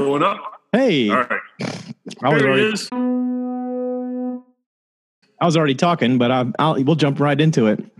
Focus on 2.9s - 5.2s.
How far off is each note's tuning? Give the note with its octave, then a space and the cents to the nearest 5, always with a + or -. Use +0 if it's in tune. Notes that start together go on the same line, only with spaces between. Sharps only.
B3 +20